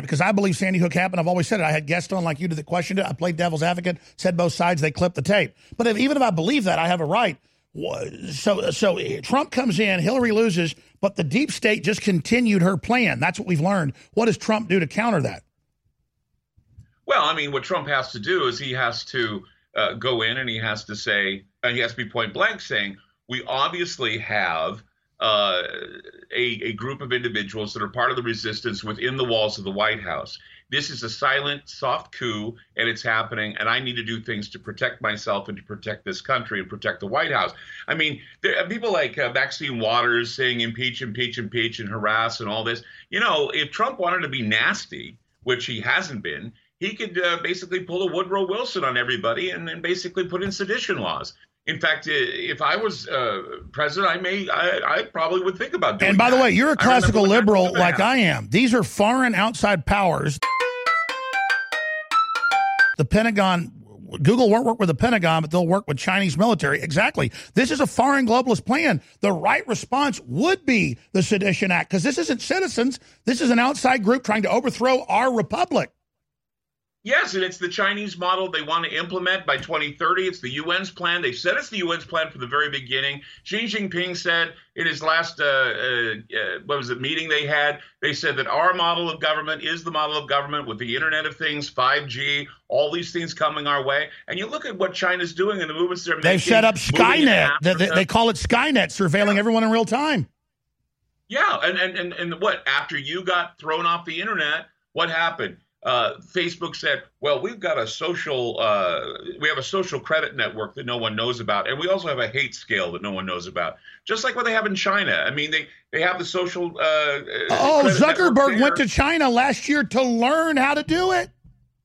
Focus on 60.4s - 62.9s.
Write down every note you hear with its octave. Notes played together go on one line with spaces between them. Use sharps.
C6
B4
E5
C5
G5
G6
D#5
E6
F6
G5
G6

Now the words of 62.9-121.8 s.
The Pentagon, Google won't work with the Pentagon, but they'll work with Chinese military. Exactly. This is a foreign globalist plan. The right response would be the Sedition Act because this isn't citizens. This is an outside group trying to overthrow our republic. Yes, and it's the Chinese model they want to implement by 2030. It's the UN's plan. They said it's the UN's plan from the very beginning. Xi Jinping said in his last, uh, uh, uh, what was it, meeting they had, they said that our model of government is the model of government with the Internet of Things, 5G, all these things coming our way. And you look at what China's doing and the movements they're They've making. set up Skynet. They, they, they call it Skynet, surveilling everyone in real time. Yeah, and, and and and what after you got thrown off the internet, what happened? Uh, Facebook said, "Well, we've got a social, uh, we have a social credit network that no one knows about, and we also have a hate scale that no one knows about, just like what they have in China. I mean, they they have the social. Uh, uh, Oh, Zuckerberg went to China last year to learn how to do it.